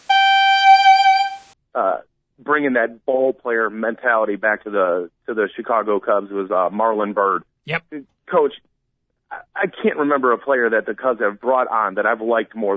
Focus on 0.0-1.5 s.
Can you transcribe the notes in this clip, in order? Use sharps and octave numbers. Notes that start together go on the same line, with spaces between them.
G5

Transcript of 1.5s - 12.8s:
uh, bringing that ball player mentality back to the to the Chicago Cubs was uh, Marlon Byrd. Yep. Coach, I- can't remember a player that the Cubs have brought on that I've liked more